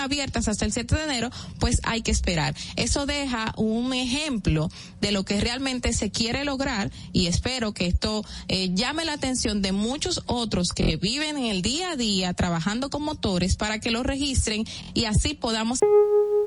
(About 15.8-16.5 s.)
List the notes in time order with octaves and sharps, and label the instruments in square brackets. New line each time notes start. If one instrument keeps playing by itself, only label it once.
[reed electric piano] G#4